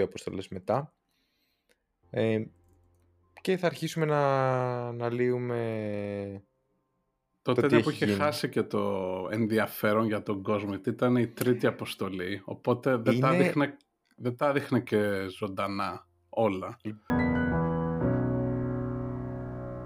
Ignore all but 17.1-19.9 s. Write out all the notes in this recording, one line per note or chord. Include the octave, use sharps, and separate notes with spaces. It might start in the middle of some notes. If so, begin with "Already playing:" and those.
Already playing: F#1 E2 B2 B3 G#6
B6
F#6
E2 E3 B3
B1 B2 F#3 C#4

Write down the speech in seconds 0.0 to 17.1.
αποστολές μετά ε, και θα αρχίσουμε να, να λύουμε Τότε ήταν που είχε χάσει και το ενδιαφέρον για τον κόσμο, γιατί ήταν η τρίτη αποστολή, οπότε δεν, τα, δείχνε, δεν τα δείχνε και ζωντανά όλα.